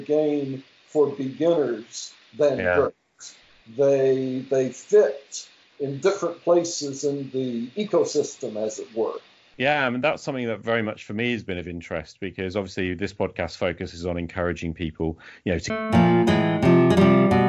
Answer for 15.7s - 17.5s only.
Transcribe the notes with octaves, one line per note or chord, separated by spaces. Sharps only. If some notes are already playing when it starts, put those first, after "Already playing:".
Already playing: A3
A#2 F3
A2 E3 G#3
C3 F3
G#3
C3 F3 G3
B2